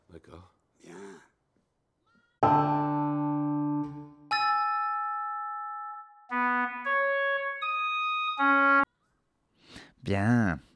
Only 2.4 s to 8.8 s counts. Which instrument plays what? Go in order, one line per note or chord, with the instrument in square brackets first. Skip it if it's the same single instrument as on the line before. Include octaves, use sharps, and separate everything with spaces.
[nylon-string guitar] D3 [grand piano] G5 A5 E6
[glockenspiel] G#5 E6 A6
[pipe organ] B3
C#5
D#6
C#4